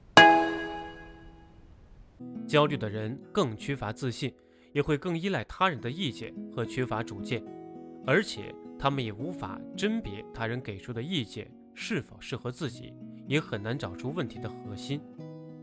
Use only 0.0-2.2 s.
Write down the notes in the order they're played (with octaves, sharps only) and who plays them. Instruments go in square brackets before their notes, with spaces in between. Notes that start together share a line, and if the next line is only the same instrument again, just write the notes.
[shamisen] E3 [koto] G#4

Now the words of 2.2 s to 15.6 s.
焦虑的人更缺乏自信，也会更依赖他人的意见和缺乏主见，而且他们也无法甄别他人给出的意见是否适合自己，也很难找出问题的核心。